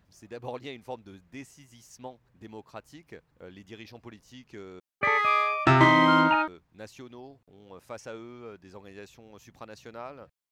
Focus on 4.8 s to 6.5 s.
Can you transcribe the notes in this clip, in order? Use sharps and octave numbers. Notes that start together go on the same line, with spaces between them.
G#4 A4 D5 B6
D#5 D6
C3 F4 E5
E3 C4 D#4 C6 B6
F6
D#5 G#5 A#5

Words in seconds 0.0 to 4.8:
C'est d'abord lié à une forme de décisissement démocratique. Euh, les dirigeants politiques